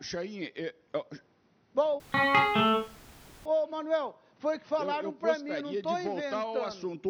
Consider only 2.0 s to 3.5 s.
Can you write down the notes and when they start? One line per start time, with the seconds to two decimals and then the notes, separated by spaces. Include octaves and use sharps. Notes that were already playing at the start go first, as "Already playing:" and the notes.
2.14 C#4
2.35 G#4
2.55 A3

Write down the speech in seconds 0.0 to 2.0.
Chain, é, Bom,